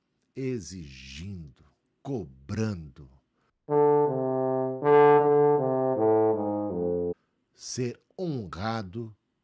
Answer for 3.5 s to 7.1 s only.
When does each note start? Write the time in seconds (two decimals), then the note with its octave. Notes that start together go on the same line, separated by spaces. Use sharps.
3.69 D3
4.07 C3
4.82 D3
5.20 D3
5.58 C3
5.96 A2
6.34 G#2
6.71 F2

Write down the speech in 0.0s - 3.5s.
exigindo, cobrando